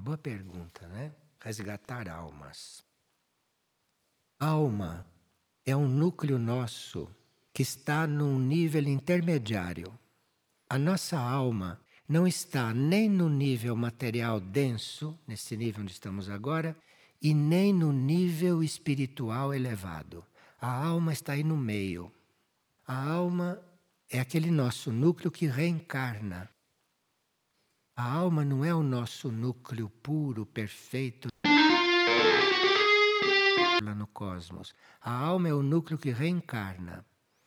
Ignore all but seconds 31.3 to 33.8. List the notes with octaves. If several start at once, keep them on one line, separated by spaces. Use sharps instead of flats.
D4
D#4
F4
A#4
A4
G#4
G4
F#4
G4
G#4
G4
F4